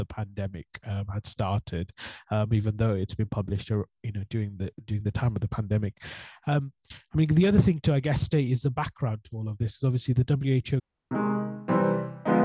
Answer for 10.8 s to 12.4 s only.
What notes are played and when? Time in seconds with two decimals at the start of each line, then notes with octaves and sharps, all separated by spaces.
11.11 C3 D#3 G#3
11.68 C3 E3 G3 C4
12.25 D3 F3 G#3 B3 D#4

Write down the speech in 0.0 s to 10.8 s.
pandemic um, had started, um, even though it's been published, uh, you know, during the during the time of the pandemic. Um, I mean, the other thing to, I guess, state is the background to all of this is obviously the WHO